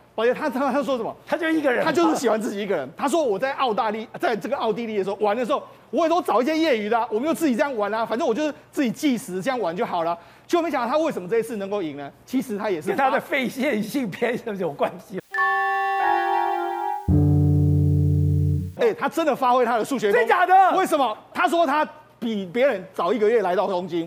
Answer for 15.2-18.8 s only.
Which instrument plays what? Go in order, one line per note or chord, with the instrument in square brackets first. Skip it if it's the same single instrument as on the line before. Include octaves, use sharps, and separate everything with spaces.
[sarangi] G4 [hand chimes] C#6 A6
[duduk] F4 [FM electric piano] F#5 G#5 A#5
[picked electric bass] F#2 D3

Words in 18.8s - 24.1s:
哎，他真的发挥他的数学。真假的？为什么？他说他比别人早一个月来到东京。